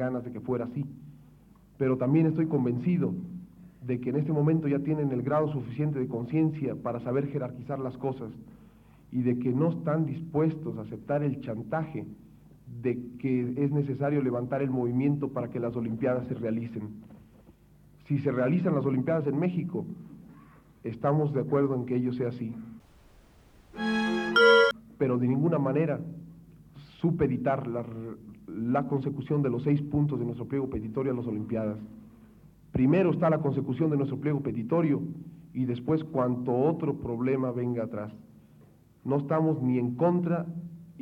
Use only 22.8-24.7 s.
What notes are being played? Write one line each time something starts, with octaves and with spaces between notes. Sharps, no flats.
F3 A3 G#5
A3 A#4 C#5 B5 F6